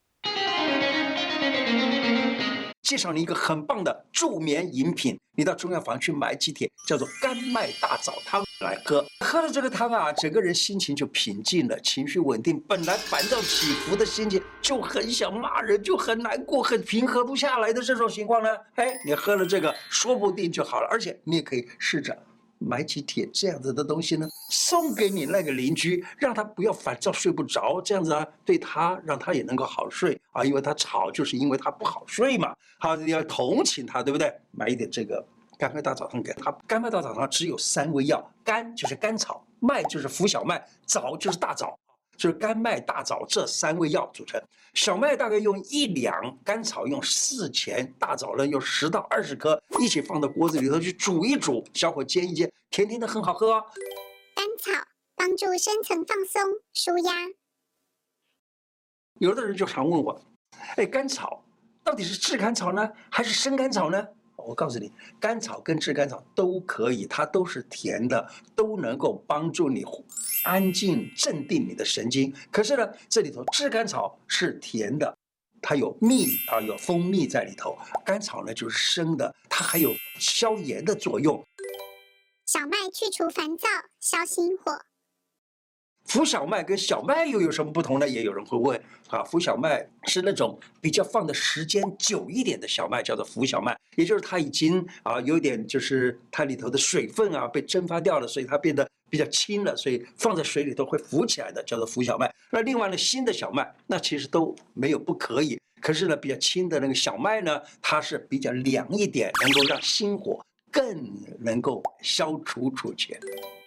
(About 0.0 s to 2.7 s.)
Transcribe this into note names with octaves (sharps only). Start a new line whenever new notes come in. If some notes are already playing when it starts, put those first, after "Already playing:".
G#4
G4
F4
D#4
C#4
C#4
D#4
F4
D#4
C#4
C4
A#3
C4
C#4
A#3
C4
G#3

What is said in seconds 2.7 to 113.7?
介绍你一个很棒的助眠饮品，你到中药房去买几帖，叫做甘麦大枣汤来喝。喝了这个汤啊，整个人心情就平静了，情绪稳定。本来烦躁起伏的心情，就很想骂人，就很难过，很平和不下来的这种情况呢，哎，你喝了这个，说不定就好了。而且你也可以试着。买几铁这样子的东西呢，送给你那个邻居，让他不要烦躁睡不着，这样子啊，对他让他也能够好睡啊，因为他吵就是因为他不好睡嘛。好，你要同情他，对不对？买一点这个甘麦大枣汤给他。甘麦大枣汤只有三味药，甘就是甘草，麦就是浮小麦，枣就是大枣。就是甘麦大枣这三味药组成，小麦大概用一两，甘草用四钱，大枣呢用十到二十颗，一起放到锅子里头去煮一煮，小火煎一煎，甜甜的很好喝哦。甘草帮助深层放松、舒压。有的人就常问我，哎，甘草到底是炙甘草呢，还是生甘草呢？我告诉你，甘草跟炙甘草都可以，它都是甜的，都能够帮助你安静、镇定你的神经。可是呢，这里头炙甘草是甜的，它有蜜啊，有蜂蜜在里头；甘草呢就是生的，它还有消炎的作用。小麦去除烦躁，消心火。浮小麦跟小麦又有什么不同呢？也有人会问啊，浮小麦是那种比较放的时间久一点的小麦，叫做浮小麦，也就是它已经啊有点就是它里头的水分啊被蒸发掉了，所以它变得比较轻了，所以放在水里头会浮起来的，叫做浮小麦。那另外呢，新的小麦那其实都没有不可以，可是呢比较轻的那个小麦呢，它是比较凉一点，能够让心火更能够消除出去。